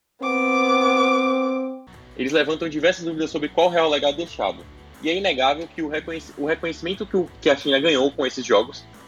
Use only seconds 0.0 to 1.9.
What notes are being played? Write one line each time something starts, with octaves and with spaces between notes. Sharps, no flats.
B3 C4 D6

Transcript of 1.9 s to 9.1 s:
eles levantam diversas dúvidas sobre qual real legado deixado. E é inegável que o, reconhec o reconhecimento que, o, que a China ganhou com esses jogos